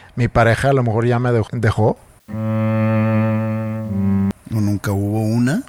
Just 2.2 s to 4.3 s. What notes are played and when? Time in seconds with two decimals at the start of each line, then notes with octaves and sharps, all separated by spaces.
2.33 A2
3.89 G2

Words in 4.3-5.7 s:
O nunca hubo una.